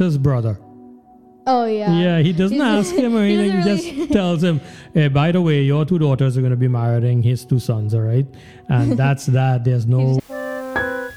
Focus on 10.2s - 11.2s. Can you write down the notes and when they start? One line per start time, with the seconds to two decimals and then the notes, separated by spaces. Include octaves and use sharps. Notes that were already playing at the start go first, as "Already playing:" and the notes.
10.30 C4 D5
10.76 B4 G#6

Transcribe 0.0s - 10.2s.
his brother. Oh yeah. Yeah, he doesn't ask him or anything. He, really- just tells him, hey, by the way, your two daughters are going to be marrying his two sons, all right? And that's that. There's no just,